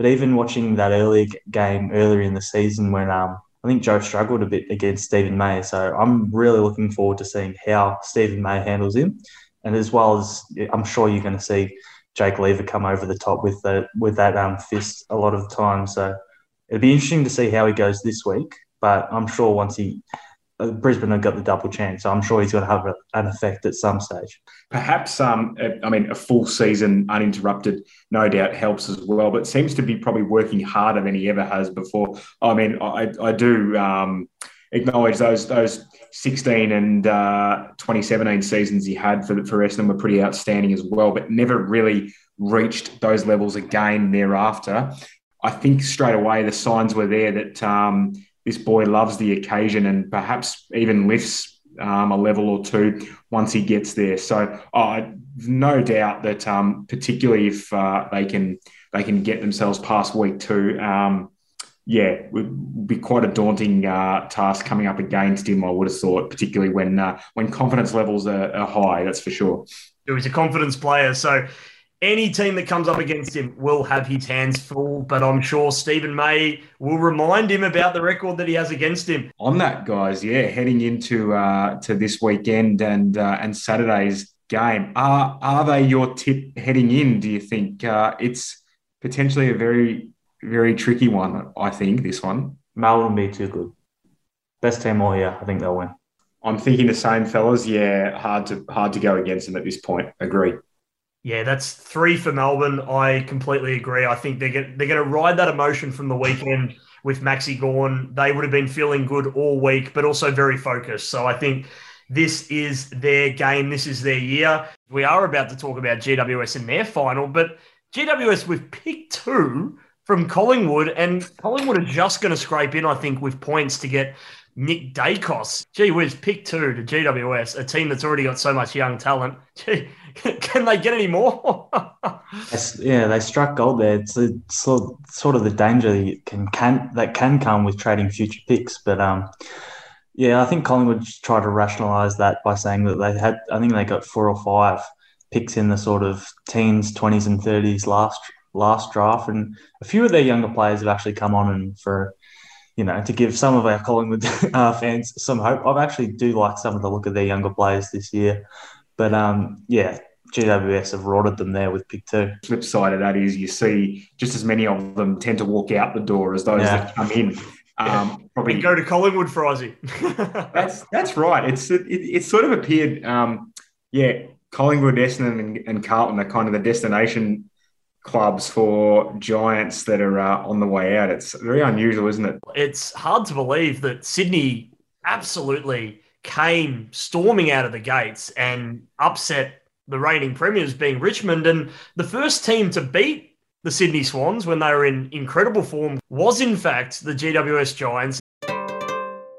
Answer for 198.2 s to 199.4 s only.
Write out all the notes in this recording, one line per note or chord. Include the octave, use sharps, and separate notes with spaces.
D5
G3 C5
C5
D5
C5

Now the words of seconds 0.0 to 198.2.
But even watching that early game earlier in the season when um, I think Joe struggled a bit against Steven May. So I'm really looking forward to seeing how Steven May handles him. And as well as I'm sure you're going to see Jake Lever come over the top with the with that um, fist a lot of the time. So it'd be interesting to see how he goes this week. But I'm sure once he uh, Brisbane have got the double chance, so I'm sure he's going to have a, an effect at some stage. Perhaps, um, I mean, a full season uninterrupted, no doubt helps as well. But seems to be probably working harder than he ever has before. I mean, I, I do um, acknowledge those those 16 and uh, 2017 seasons he had for for Essendon were pretty outstanding as well, but never really reached those levels again thereafter. I think straight away the signs were there that um, this boy loves the occasion and perhaps even lifts um, a level or two once he gets there. So uh, no doubt that um, particularly if uh, they can they can get themselves past week two, um, yeah, would be quite a daunting uh, task coming up against him. I would have thought, particularly when uh, when confidence levels are, are high. That's for sure. He's a confidence player, so any team that comes up against him will have his hands full, but I'm sure Steven May will remind him about the record that he has against him. On that, guys, yeah, heading into uh, to this weekend and uh, and Saturday's game, are are they your tip heading in? Do you think uh, it's potentially a very very tricky one? I think this one. Melbourne will be too good. Best team all year. I think they'll win. I'm thinking the same, fellas. Yeah, hard to hard to go against them at this point. Agree. Yeah, that's three for Melbourne. I completely agree. I think they're get, they're going to ride that emotion from the weekend with Maxi Gawn. They would have been feeling good all week, but also very focused. So I think this is their game. This is their year. We are about to talk about GWS in their final, but GWS with pick two from Collingwood, and Collingwood are just going to scrape in, I think, with points to get Nick Daicos. Gee whiz, pick two to GWS, a team that's already got so much young talent. Gee, can they get any more? yeah, they struck gold there. It's, a, sort sort of the danger that can, can that can come with trading future picks. But um, yeah, I think Collingwood tried to rationalise that by saying that they had. I think they got four or five picks in the sort of teens, twenties, and thirties last last draft, and a few of their younger players have actually come on and for you know, to give some of our Collingwood uh, fans some hope. I actually do like some of the look of their younger players this year. But um, yeah, GWS have rotted them there with pick two. Flip side of that is you see just as many of them tend to walk out the door as those yeah. that come in. Um, probably and go to Collingwood for Aussie. that's that's right. It's it, it sort of appeared, um, yeah. Collingwood, Essendon, and, and, Carlton are kind of the destination clubs for giants that are uh, on the way out. It's very unusual, isn't it? It's hard to believe that Sydney absolutely came storming out of the gates and upset the reigning premiers, being Richmond. And the first team to beat the Sydney Swans when they were in incredible form was, in fact, the GWS Giants